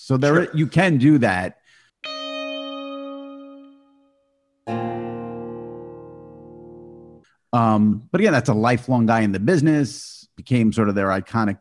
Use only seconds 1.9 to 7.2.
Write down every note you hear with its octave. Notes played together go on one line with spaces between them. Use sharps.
C#4 D#5
D#2 A#2 F3 C4 F4 G#5